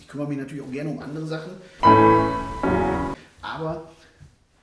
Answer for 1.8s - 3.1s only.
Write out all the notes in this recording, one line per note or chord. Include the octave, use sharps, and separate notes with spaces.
A2 E3 A3 C#4 B5
E2 C#3 F#3 C#4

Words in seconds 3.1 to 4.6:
aber